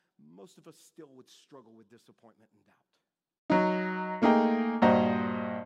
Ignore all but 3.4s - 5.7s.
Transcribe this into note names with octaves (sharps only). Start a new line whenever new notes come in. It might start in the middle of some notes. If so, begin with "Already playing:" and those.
F#3 D#4
A3 A#3 D#4 G#4 G5
G2 A#2 F#4 C5 D#5 A#5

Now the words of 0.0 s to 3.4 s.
most of us still would struggle with disappointment and doubt.